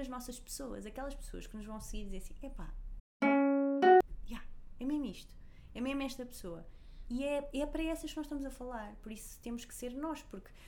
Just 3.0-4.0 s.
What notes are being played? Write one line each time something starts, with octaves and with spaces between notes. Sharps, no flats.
C#4
F#4